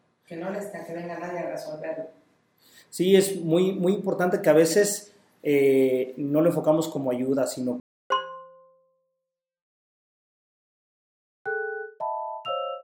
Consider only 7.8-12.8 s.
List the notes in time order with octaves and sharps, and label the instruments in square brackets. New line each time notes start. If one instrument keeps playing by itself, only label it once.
[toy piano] C5 C6
[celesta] G#4 A4 G5 F#6
D#5 E5 F#5 A5 B5
C5 C#5 D#5 F5 E6 F7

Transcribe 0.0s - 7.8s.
que no les que venga nadie a resolverlo. Sí, es muy, muy importante que a veces eh, no lo enfocamos como ayuda, sino